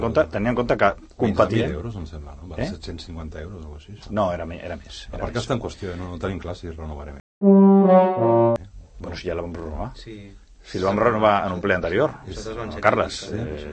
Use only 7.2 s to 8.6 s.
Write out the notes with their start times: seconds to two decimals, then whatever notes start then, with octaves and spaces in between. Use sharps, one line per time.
7.43 G3
7.83 F#3
8.16 A#2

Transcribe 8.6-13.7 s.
eh? Bueno, si ja la vam renovar. Sí. Si la vam renovar en un ple anterior. Sí. Carles, eh,